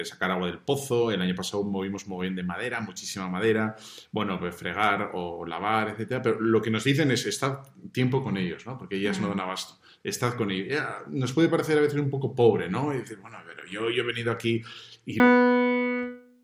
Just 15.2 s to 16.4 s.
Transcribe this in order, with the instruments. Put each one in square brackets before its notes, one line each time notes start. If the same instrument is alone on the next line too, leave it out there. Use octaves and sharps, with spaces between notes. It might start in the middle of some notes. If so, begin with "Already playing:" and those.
Already playing: [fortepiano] B3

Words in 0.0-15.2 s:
sacar agua del pozo. El año pasado movimos bien de madera, muchísima madera. Bueno, pues fregar o lavar, etcétera. Pero lo que nos dicen es estar tiempo con ellos, ¿no? Porque ellas no dan abasto. Estad con ellos. nos puede parecer a veces un poco pobre, ¿no? Y decir, bueno, pero yo, yo he venido aquí y